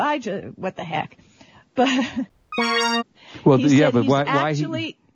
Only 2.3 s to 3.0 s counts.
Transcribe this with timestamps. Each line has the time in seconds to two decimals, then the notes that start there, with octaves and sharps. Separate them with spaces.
2.52 D#6
2.58 A#3 C#6
2.76 A#5